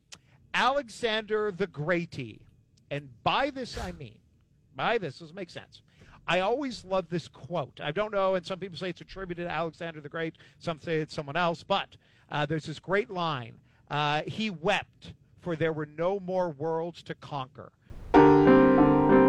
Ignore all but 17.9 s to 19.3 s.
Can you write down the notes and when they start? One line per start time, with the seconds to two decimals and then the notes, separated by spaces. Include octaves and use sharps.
18.14 D3 G4 A#4
18.45 G3 C4
18.78 D3
19.09 G3 C4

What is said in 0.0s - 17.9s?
Alexander the Greaty. And by this I mean, by this, this makes sense. I always love this quote. I don't know, and some people say it's attributed to Alexander the Great, some say it's someone else, but uh, there's this great line. Uh, he wept, for there were no more worlds to conquer.